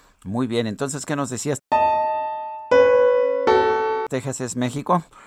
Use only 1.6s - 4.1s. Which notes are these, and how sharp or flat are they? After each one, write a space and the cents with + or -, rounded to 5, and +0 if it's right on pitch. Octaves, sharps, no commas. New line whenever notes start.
D#5 +0 A5 +0
C#4 -20 B4 +0
F#4 +30 A4 +0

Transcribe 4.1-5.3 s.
¿Texas es México?